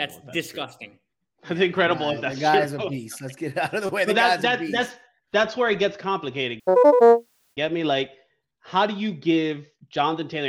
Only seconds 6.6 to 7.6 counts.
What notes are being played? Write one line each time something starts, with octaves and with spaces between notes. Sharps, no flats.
F#3
B4
D4
B4
A#3